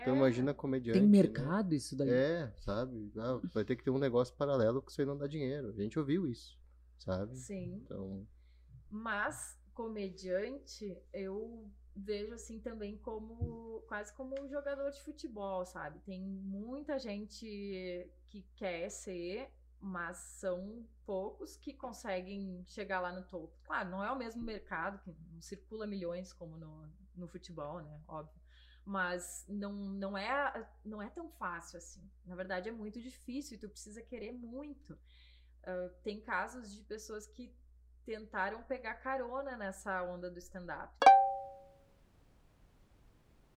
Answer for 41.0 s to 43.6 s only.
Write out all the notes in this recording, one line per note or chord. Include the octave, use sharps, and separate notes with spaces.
C#5 G5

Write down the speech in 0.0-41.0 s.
Então imagina comediante. Tem mercado né? isso daí? É, sabe? Ah, vai ter que ter um negócio paralelo que isso aí não dá dinheiro. A gente ouviu isso, sabe? Sim. Então... Mas comediante, eu vejo assim também como quase como um jogador de futebol, sabe? Tem muita gente que quer ser mas são poucos que conseguem chegar lá no topo. Claro, não é o mesmo mercado, que não circula milhões como no, no futebol, né? Óbvio. Mas não, não, é, não é tão fácil assim. Na verdade, é muito difícil e tu precisa querer muito. Uh, tem casos de pessoas que tentaram pegar carona nessa onda do stand-up.